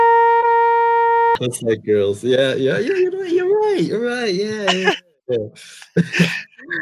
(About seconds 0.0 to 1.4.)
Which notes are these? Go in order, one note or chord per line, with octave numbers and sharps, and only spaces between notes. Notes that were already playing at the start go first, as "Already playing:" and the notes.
Already playing: A#4
A#4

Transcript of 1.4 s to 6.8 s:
just like girls. Yeah, yeah, yeah. You know, you're right. You're right. Yeah, yeah. yeah.